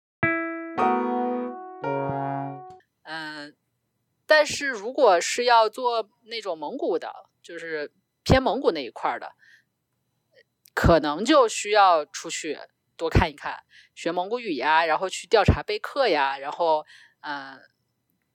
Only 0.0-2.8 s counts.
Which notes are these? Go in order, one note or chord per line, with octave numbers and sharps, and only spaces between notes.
E4
A3 B3 F#4 A#4 F#5 D#6
C#3 A#4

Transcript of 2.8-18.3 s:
嗯，但是如果是要做那种蒙古的，就是偏蒙古那一块的，可能就需要出去。多看一看，学蒙古语呀，然后去调查碑刻呀，然后，嗯，